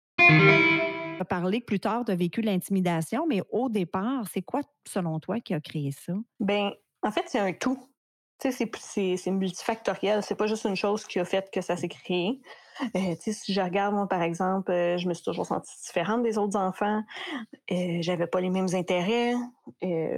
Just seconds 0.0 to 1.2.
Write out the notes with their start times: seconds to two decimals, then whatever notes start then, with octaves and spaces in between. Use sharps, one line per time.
0.19 F4
0.29 D#3
0.39 G3
0.49 E4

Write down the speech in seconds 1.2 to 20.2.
as parlé que plus tard, tu as vécu l'intimidation? Mais au départ, c'est quoi, selon toi, qui a créé ça? Bien, en fait, c'est un tout. C'est, multifactoriel. C'est pas juste une chose qui a fait que ça s'est créé. Euh, si je regarde, moi, par exemple, euh, je me suis toujours sentie différente des autres enfants. Euh, j'avais pas les mêmes intérêts. Euh,